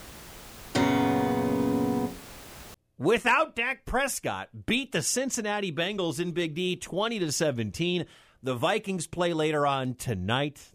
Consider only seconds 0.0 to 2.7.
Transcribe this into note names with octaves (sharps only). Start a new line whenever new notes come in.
F#2 A#2 C#3 B3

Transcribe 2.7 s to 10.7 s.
without Dak Prescott, beat the Cincinnati Bengals in Big D 20 to 17. The Vikings play later on tonight.